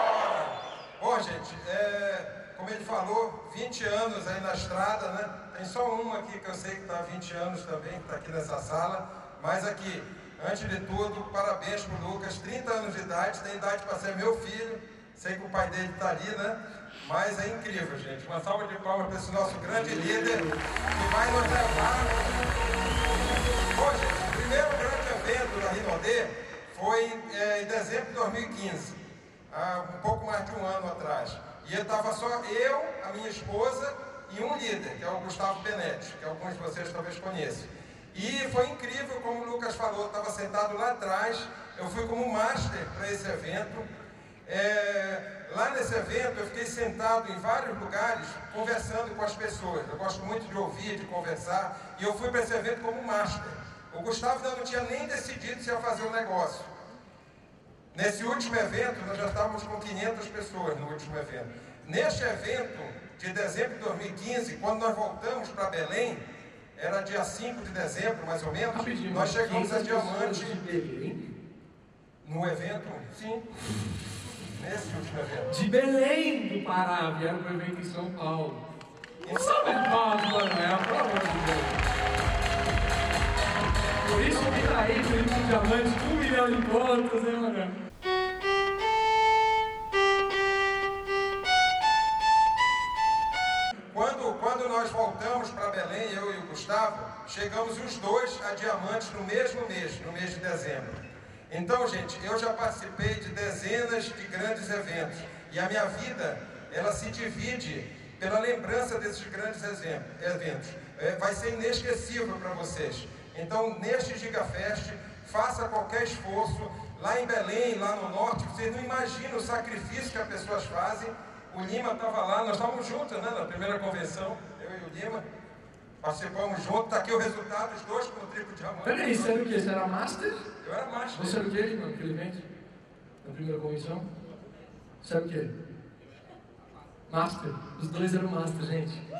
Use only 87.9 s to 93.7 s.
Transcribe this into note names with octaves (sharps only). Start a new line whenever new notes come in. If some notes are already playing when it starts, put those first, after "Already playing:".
F#4
G4
A4
G4
G4
G4
F#5
A5
A5
B5
A5
F#5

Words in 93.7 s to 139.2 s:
Quando, quando nós voltamos para Belém, eu e o Gustavo, chegamos os dois a Diamantes no mesmo mês, no mês de dezembro. Então, gente, eu já participei de dezenas de grandes eventos e a minha vida, ela se divide pela lembrança desses grandes eventos. É, vai ser inesquecível para vocês. Então, neste GigaFest, faça qualquer esforço. Lá em Belém, lá no norte, vocês não imaginam o sacrifício que as pessoas fazem. O Lima estava lá, nós estávamos juntos né, na primeira convenção, eu e o Lima. Participamos juntos, está aqui o resultado, os dois com o triplo diamante. Peraí, você era o quê? Você era Master? Eu era macho. Você era o quê, Lima? Na primeira convenção? Você era o quê? Master. Os dois eram Master, gente.